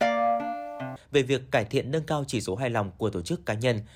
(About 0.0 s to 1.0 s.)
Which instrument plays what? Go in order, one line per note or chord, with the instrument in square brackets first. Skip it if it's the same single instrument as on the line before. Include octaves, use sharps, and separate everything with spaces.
[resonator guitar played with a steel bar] A#3 D5 F5
D4
C3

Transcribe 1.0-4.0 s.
về việc cải thiện nâng cao chỉ số hài lòng của tổ chức cá nhân